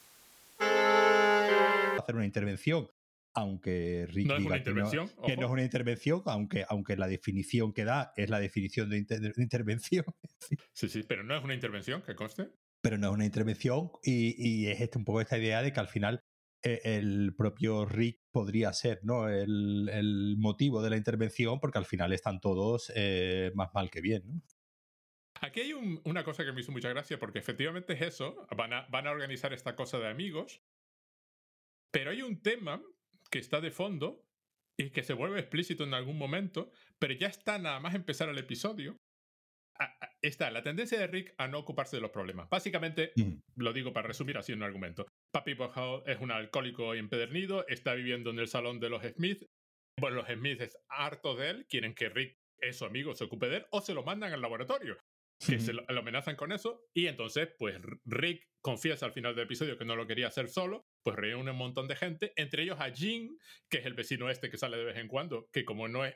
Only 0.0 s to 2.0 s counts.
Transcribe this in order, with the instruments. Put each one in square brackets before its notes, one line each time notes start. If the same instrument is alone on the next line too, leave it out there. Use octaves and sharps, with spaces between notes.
[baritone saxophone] G#3 [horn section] A3 C4 A4
[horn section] G3 C5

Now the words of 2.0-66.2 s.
Hacer una intervención aunque Rick no diga es que, no, que, no, es una intervención, aunque, aunque la definición que da es la definición de, de intervención. sí, sí, pero no es una intervención, que conste pero no es una intervención y, es este, un poco esta idea de que al final el propio Rick podría ser ¿no? el, motivo de la intervención porque al final están todos eh, más mal que bien. ¿no? Aquí hay una cosa que me hizo mucha gracia porque efectivamente es eso, van a, van a organizar esta cosa de amigos, pero hay un tema que está de fondo y que se vuelve explícito en algún momento, pero ya está nada más empezar el episodio, está la tendencia de Rick a no ocuparse de los problemas. Básicamente, lo digo para resumir así un argumento. Papi Bojao es un alcohólico empedernido, está viviendo en el salón de los Smith. Bueno, los Smith es hartos de él, quieren que Rick, es su amigo, se ocupe de él, o se lo mandan al laboratorio, que se lo, amenazan con eso. Y entonces, pues Rick confiesa al final del episodio que no lo quería hacer solo, pues reúne un montón de gente, entre ellos a Jim, que es el vecino este que sale de vez en cuando, que como no es,